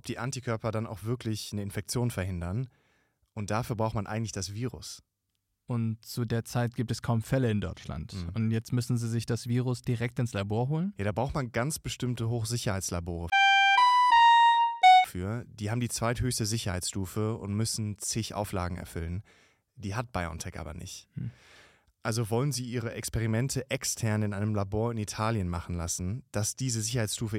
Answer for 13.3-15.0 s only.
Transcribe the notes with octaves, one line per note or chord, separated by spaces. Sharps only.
G5
B5
A#5
F#5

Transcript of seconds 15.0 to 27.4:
für. Die haben die zweithöchste Sicherheitsstufe und müssen zig Auflagen erfüllen. Die hat BioNTech aber nicht. Mhm. Also wollen sie ihre Experimente extern in einem Labor in Italien machen lassen, das diese Sicherheitsstufe